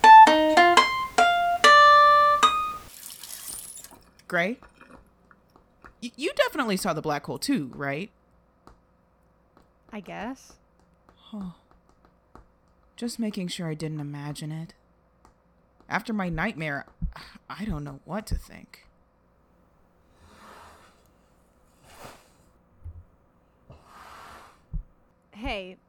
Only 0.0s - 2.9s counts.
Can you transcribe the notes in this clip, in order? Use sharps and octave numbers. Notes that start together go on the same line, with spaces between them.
A5
D#4
F4
C6
F5
D5
D#6